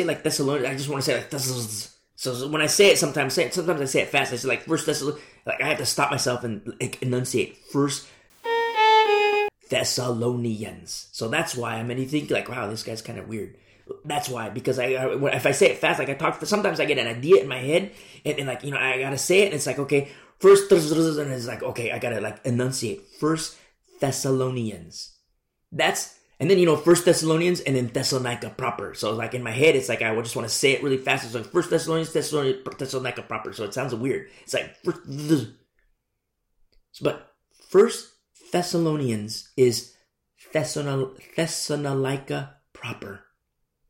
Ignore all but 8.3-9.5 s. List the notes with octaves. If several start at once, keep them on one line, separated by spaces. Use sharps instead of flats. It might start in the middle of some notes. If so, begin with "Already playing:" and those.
A#4
A4
G#4